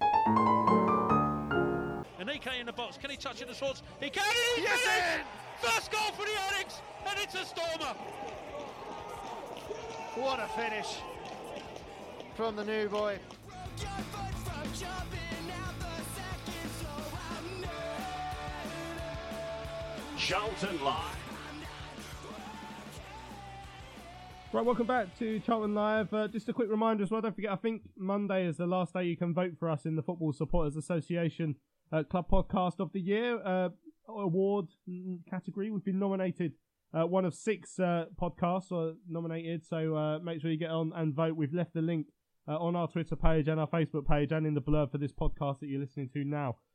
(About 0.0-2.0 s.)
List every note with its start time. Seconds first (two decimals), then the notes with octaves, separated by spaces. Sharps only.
0.01 G#5
0.13 A5
0.26 A2 A#5
0.36 C6
0.46 B5
0.67 F#3 C6
0.71 A3
0.88 D6
1.09 D2 D#6
1.51 C#3 F3 F6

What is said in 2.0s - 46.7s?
Aneke in the box. Can he touch it to Schwartz? He can! He's Yes, in! First goal for the Addicks, and it's a stormer. What a finish from the new boy. Charlton Live. Right, welcome back to Charlton Live. Uh, just a quick reminder as well, don't forget, I think Monday is the last day you can vote for us in the Football Supporters Association uh, Club Podcast of the Year uh, award category. We've been nominated uh, one of six uh, podcasts are nominated, so uh, make sure you get on and vote. We've left the link uh, on our Twitter page and our Facebook page and in the blurb for this podcast that you're listening to now.